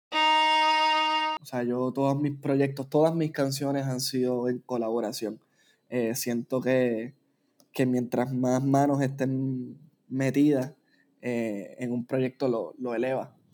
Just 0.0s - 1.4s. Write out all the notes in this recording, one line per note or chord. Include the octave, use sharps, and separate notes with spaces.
D#4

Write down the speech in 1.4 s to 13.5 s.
O sea, yo todos mis proyectos, todas mis canciones han sido en colaboración. Eh, siento que, mientras más manos estén metidas eh, en un proyecto lo, eleva.